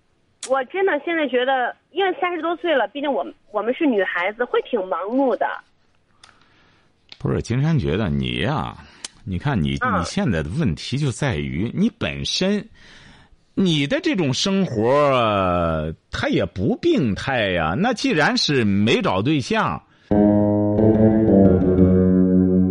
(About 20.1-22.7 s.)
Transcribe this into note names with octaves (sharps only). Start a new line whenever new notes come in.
G#2
A2
A2
A2
G2
F#2
F#2
F#2